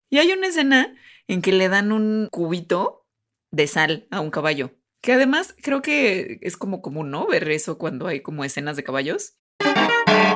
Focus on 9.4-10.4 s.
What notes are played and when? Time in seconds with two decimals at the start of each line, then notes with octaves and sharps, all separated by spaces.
9.60 C#4 G4
9.75 G3 B3 D#4
9.89 A#4
10.07 G2 F#3 G#3